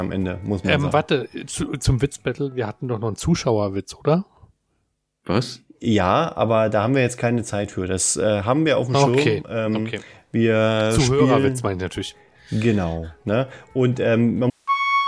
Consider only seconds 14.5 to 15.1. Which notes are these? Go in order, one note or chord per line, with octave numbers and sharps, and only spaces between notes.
C#6